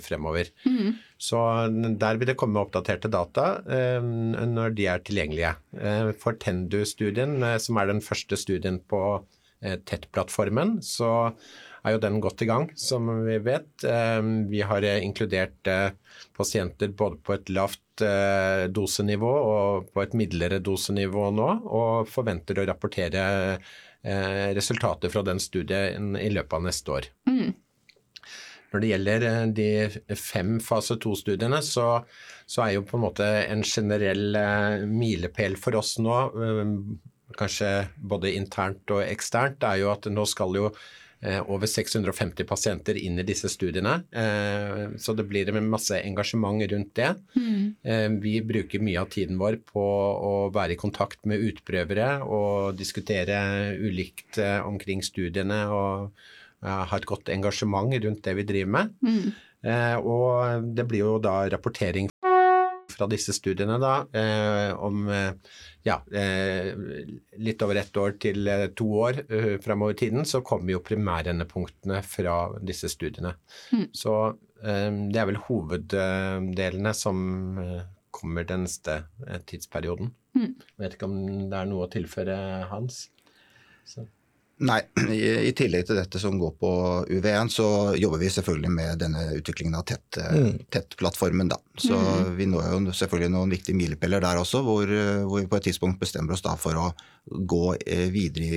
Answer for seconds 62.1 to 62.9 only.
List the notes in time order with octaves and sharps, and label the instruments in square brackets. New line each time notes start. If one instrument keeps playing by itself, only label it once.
[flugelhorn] F#4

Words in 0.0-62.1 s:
fremover. Så der vil det komme oppdaterte data um, når de er tilgjengelige. Uh, for Tendu-studien, som er den første studien på TET-plattformen, så er jo den godt i gang, som vi vet. Eh, Vi har eh, inkludert eh, pasienter både på et lavt eh, dosenivå og på et midlere dosenivå nå, og forventer å rapportere resultater fra den studien i løpet av neste år. Når det gjelder de fem fase 2-studiene, så, så er jo på en måte en generell milepæl for oss nå, kanskje både internt og eksternt, er jo at nå skal jo over 650 pasienter inn i disse studiene. eh, Så det blir masse engasjement rundt det. Mm. Vi bruker mye av tiden vår på å være i kontakt med utprøvere og diskutere ulikt eh, omkring studiene og eh, ha et godt engasjement rundt det vi driver med. Eh, og det blir jo da rapportering